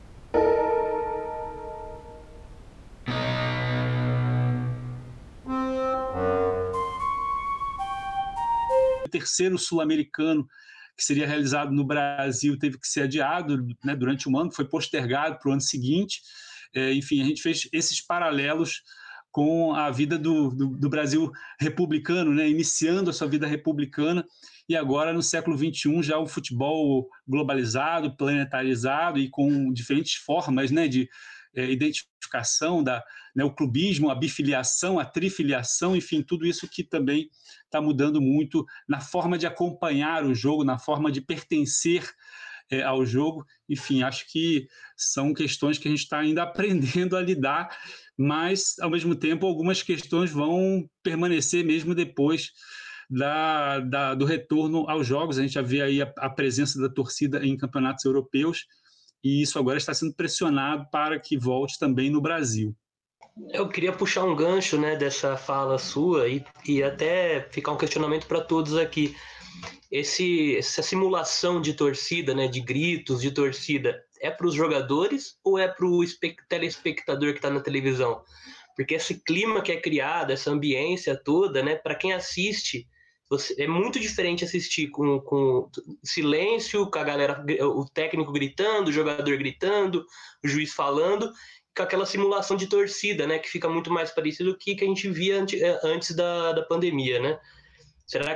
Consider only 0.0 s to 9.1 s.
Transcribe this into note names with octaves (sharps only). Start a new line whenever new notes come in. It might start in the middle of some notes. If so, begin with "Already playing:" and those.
D#4 A4 A#4
B2 D#4
C4
F#2
C6
C#6
G5
A#5
C5